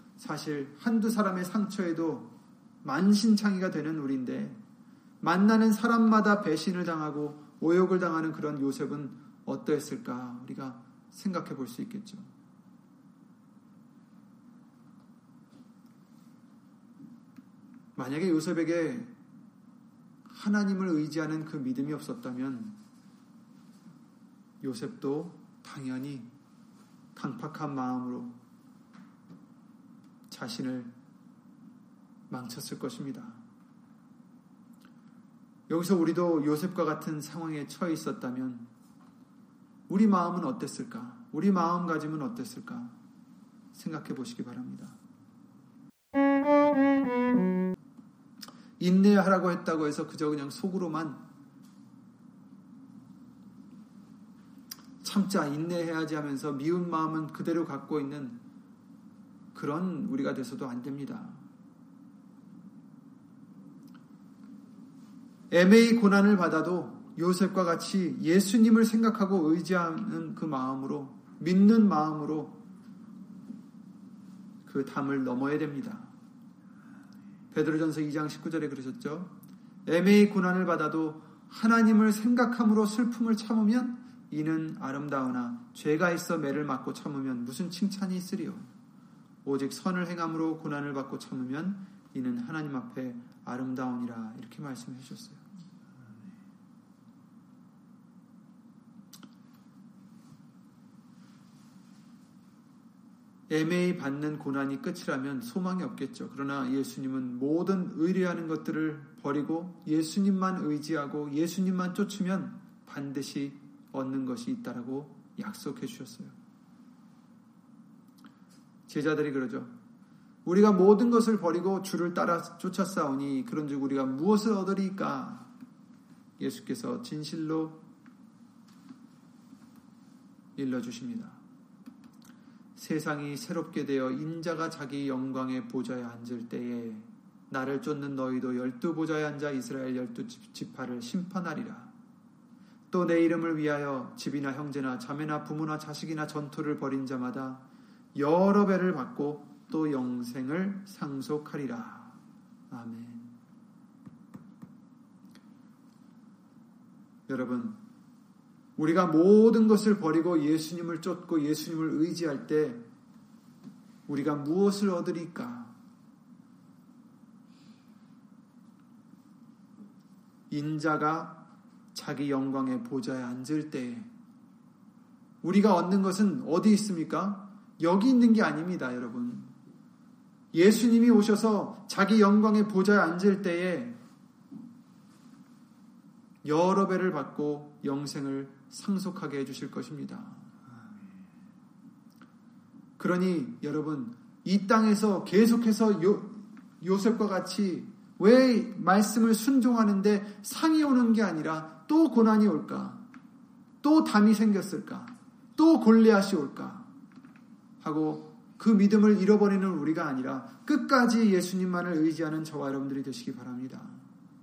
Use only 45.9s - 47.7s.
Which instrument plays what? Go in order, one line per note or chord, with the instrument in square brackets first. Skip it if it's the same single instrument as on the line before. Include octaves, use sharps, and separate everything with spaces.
[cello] C#4
D4
C#4
B3
F#3